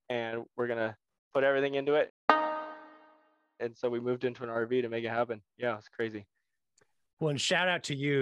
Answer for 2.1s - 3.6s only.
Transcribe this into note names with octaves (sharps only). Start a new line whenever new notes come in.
D#4